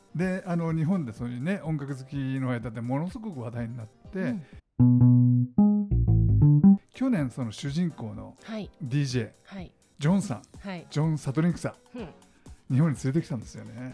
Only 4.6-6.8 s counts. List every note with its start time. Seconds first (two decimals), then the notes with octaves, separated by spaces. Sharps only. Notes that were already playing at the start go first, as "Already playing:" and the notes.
4.80 B2
5.01 B2
5.58 G#3
5.91 A#1
6.08 A1
6.29 G#1
6.42 D3
6.64 G3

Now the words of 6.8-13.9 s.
去年その主人公のはい。DJ はい。ジョンさんはい、ジョン・サトリンクさうん。ん日本に連れてきたんですよね。